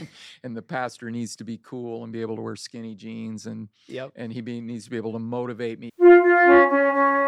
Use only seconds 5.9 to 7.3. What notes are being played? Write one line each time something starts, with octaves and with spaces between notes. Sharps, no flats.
F4
F4
C#4
C#4
C#4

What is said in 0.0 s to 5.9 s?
and the pastor needs to be cool and be able to wear skinny jeans, and yep. and he be, needs to be able to motivate me.